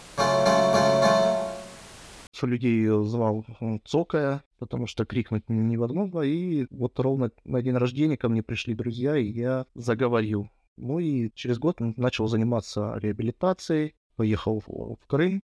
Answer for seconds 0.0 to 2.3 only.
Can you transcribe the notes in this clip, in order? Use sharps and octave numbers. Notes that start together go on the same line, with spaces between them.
C#3 F#3 A3 C#4 F4
C#3 F#3 A3 C#4 F4
C#3 F#3 A3 C#4 F4
F#3 A3 C#4 F4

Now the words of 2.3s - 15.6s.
Что людей звал цокая, потому что крикнуть невозможно. И вот ровно на день рождения ко мне пришли друзья, и я заговорил. Ну и через год начал заниматься реабилитацией, поехал в Крым,